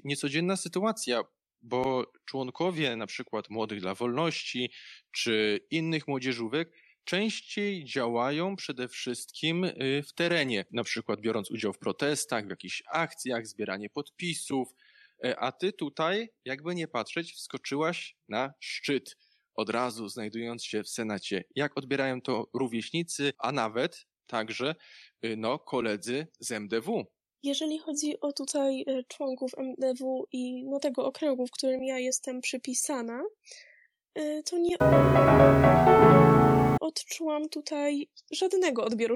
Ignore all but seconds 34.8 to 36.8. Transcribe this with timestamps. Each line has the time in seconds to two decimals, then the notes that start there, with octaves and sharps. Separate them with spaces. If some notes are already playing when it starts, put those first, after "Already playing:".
Already playing: E1 D#2 C#3 B4 D#5
34.92 E1 C#5 E5
35.15 C#5 E5
35.28 D#2 C#3
35.40 C#5 E5
35.63 E2 C#5 E5
35.87 F#4 A4
35.99 C#3 E3 A3
36.10 A4 C#5
36.34 E2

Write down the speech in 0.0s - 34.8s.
niecodzienna sytuacja, bo członkowie na przykład Młodych dla Wolności czy innych młodzieżówek częściej działają przede wszystkim y, w terenie, na przykład biorąc udział w protestach, w jakichś akcjach, zbieranie podpisów, y, a ty tutaj, jakby nie patrzeć, wskoczyłaś na szczyt, od razu znajdując się w Senacie. Jak odbierają to rówieśnicy, a nawet także y, no, koledzy z MDW? Jeżeli chodzi o tutaj e, członków MDW i no tego okręgu, w którym ja jestem przypisana, e, to nie